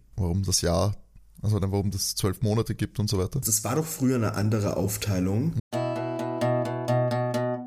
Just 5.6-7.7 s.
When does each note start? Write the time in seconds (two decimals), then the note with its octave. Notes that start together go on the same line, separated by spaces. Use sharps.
5.73 B2 E4
5.96 B2
6.19 B2
6.41 B2
6.65 B2
6.88 B2
7.11 B2
7.34 B2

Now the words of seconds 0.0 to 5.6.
Warum das Jahr also dann, warum das zwölf Monate gibt und so weiter. Das war doch früher eine andere Aufteilung.